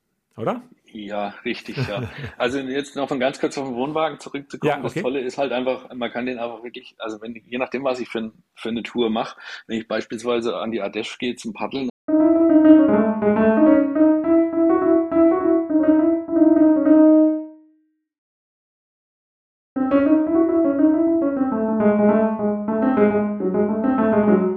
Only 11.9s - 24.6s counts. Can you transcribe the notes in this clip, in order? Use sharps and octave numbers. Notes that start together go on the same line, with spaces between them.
D#4
E4
E4
D#4
D#4
C#4
G#3
A3
G#3
A3
D#4
C#4
D#4
E4
E4
F#4
E4
E4
F#4
E4
D#4
C#4
D#4
E4
E4
D#4
E4
D#4
C#4
D#4
C4
C#4
D#4
E4
F#4
E4
C#4
D#4
E4
E4
C#4
C4
A3
A3
G#3
G#3
A3
G#3
A3
C4
G#3
G#3
F#3
G#3
A3
C4
A3
G#3
G#3
F#3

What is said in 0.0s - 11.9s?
oder? Ja, richtig, ja. Also jetzt noch von ganz kurz auf den Wohnwagen zurückzukommen. Ja, okay. Das Tolle ist halt einfach, man kann den einfach wirklich, also wenn, je nachdem, was ich für, für eine Tour mache, wenn ich beispielsweise an die Ardèche gehe zum Paddeln